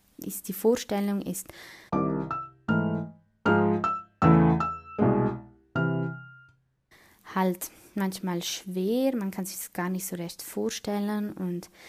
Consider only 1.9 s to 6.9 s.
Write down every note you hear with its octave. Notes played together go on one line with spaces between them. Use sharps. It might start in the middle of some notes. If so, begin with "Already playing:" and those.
C2 C3 D#3 D6
E6
G#2 E3 A3 F6
G#2 F3 G#3 F6
E6
E2 C#3 E3 A3 E6
E6
C2 B2 G#3
C3 E3 F6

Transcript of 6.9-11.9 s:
halt manchmal schwer, man kann sich das gar nicht so recht vorstellen und